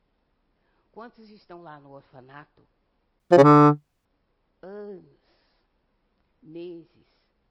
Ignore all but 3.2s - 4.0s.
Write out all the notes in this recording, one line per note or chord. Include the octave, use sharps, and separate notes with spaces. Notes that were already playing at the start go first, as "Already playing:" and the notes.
F3
C#3
D3